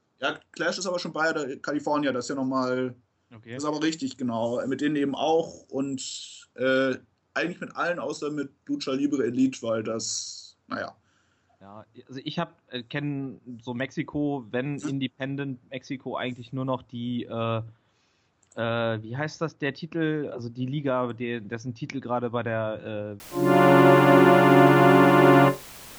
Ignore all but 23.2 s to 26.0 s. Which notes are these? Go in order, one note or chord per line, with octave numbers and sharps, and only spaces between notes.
C#3 F#3 D4 F4